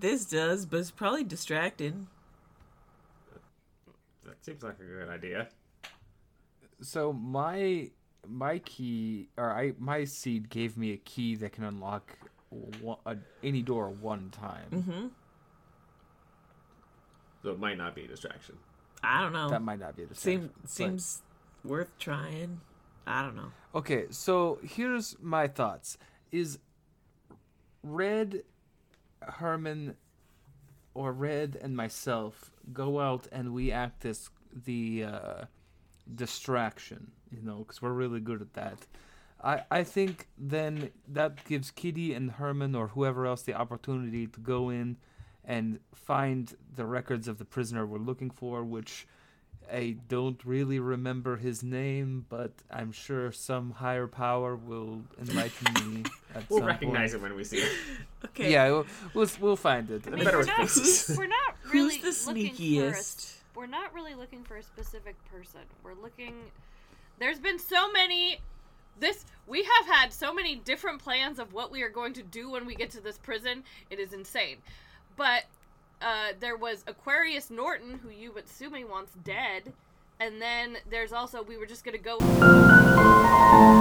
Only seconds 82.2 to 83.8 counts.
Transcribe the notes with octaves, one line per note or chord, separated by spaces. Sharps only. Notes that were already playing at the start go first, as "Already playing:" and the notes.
Already playing: C2 A#2 F3
C2 A#2 F3 F6
F#6
A2 A3 C6
A#5
C6
A#5
A2 A3 A5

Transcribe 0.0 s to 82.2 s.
this does, but it's probably distracting. That seems like a good idea. So my my key or I my seed gave me a key that can unlock one, uh, any door one time. Mm-hmm. So it might not be a distraction. I don't know. That might not be the same. Seem, seems worth trying. I don't know. Okay, so here's my thoughts: Is Red, Herman, or Red and myself go out and we act this the uh, distraction, you know, because we're really good at that. I I think then that gives Kitty and Herman or whoever else the opportunity to go in and find the records of the prisoner we're looking for, which. I don't really remember his name, but I'm sure some higher power will enlighten me. At We'll some recognize point. it when we see it. Okay. Yeah, we'll, we'll we'll find it. I mean, we're not, we're not really Who's the looking for a, we're not really looking for a specific person. We're looking There's been so many this we have had so many different plans of what we are going to do when we get to this prison. It is insane. But uh, there was Aquarius Norton, who you Sumi wants dead, and then there's also we were just gonna go